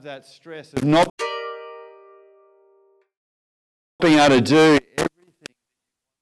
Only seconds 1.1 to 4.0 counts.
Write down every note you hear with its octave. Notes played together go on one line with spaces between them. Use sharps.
G4 A#4 D5 D#5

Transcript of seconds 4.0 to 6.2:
being able to do everything